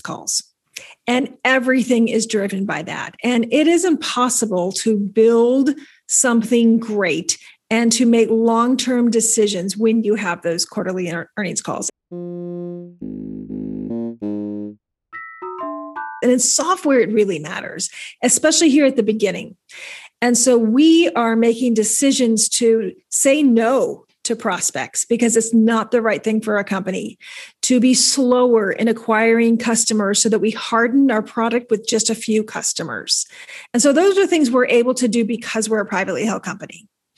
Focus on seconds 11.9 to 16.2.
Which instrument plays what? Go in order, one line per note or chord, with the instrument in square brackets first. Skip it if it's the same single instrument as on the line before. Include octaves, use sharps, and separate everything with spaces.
[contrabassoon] F3
G#1
G#1
A#2
G#2
[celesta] E6 A#6 B6
F#4 A#5 D#6 E6
D4 E5 C6
A5 B5 D6 F#6 G6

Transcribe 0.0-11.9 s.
calls. And everything is driven by that. And it is impossible to build something great and to make long term decisions when you have those quarterly earnings calls.